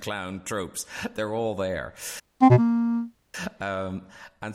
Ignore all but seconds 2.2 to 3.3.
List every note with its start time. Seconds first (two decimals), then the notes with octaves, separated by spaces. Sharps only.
2.42 C4
2.50 B2
2.58 A#3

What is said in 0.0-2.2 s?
clown tropes, they're all there.